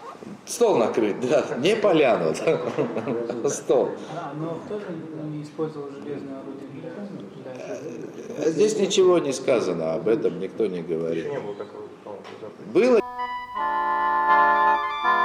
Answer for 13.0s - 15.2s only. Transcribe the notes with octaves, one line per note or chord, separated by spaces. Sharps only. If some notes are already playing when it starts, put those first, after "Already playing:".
Already playing: B3
B5
G#3 D4 F4 B5
C6
D6
D#6
D6
C6
D6
G#3 B3 F4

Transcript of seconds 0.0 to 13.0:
Стол накрыть, да, не поляну, да. стол. А, но тоже не использовал железное орудие А Здесь ничего не сказано об этом, никто не говорит. Было